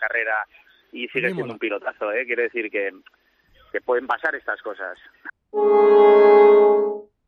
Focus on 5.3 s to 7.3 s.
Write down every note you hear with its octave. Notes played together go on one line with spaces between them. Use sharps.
G#3 A3 C#4 D#4 G#4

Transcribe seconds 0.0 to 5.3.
carrera y sigue siendo un pilotazo. ¿eh? Quiere decir que, que pueden pasar estas cosas